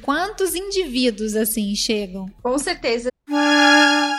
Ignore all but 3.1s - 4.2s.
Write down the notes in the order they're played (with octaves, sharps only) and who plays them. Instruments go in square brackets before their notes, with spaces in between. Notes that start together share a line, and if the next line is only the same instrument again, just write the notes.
[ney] D4 [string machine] G#5 F6 G#6